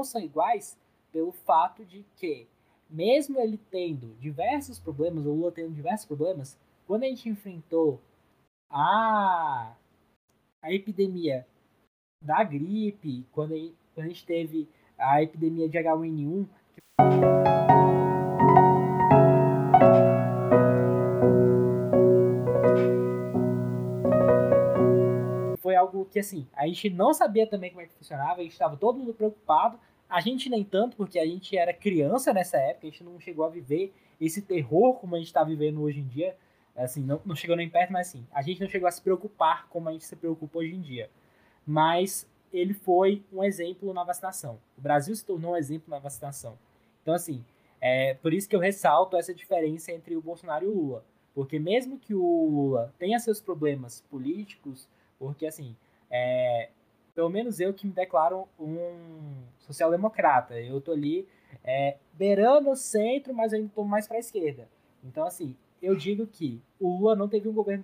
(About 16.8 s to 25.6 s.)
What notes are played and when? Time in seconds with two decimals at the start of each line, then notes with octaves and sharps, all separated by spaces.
16.99 C#3 F#3 D#5 F#5
17.22 C#5 E5
17.45 E5 G#5
17.69 C#3 F#3 F#5 A#5
18.39 C#3 F#3 A#5
18.49 B5
18.56 F#5 A#5
19.00 A#5
19.11 C#3 F#3 E5 G#5
19.74 F#5
19.81 B2 F#3 C#5 E5
20.51 B2 F#3 B4 D#5
21.22 B2 B4
21.27 F#3
21.93 B2 F#3 C#5
22.47 B4
22.55 C#5
22.63 B2 F#3 B4 D#5
23.34 B2 F#3
24.05 B2 C#5
24.08 F#3 D#5
24.21 C#5
24.28 B4 D#5
24.52 C#5
24.75 B2 F#3 C#5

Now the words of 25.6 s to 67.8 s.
foi algo que assim, a gente não sabia também como é que funcionava, a gente estava todo mundo preocupado, a gente nem tanto, porque a gente era criança nessa época, a gente não chegou a viver esse terror como a gente está vivendo hoje em dia. Assim, não, não chegou nem perto, mas assim, a gente não chegou a se preocupar como a gente se preocupa hoje em dia. Mas ele foi um exemplo na vacinação. O Brasil se tornou um exemplo na vacinação. Então, assim, é por isso que eu ressalto essa diferença entre o Bolsonaro e o Lula. Porque mesmo que o Lula tenha seus problemas políticos, porque assim, é, pelo menos eu que me declaro um social-democrata. Eu tô ali é, beirando o centro, mas eu ainda estou mais para a esquerda. Então, assim, eu digo que o Lula não teve um governo